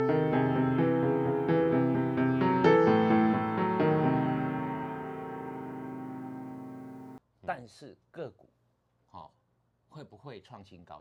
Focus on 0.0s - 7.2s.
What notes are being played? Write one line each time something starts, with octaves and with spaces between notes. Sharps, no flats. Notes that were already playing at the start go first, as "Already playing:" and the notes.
Already playing: C3 A4
D#3
C3 G#4
C3
E3
C#3
C#3
E3
C3
C3
C3
F#3
E3 A4
A2
A2
A2
F#3
D#3
C3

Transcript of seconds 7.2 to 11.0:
但是个股，哦，会不会创新高？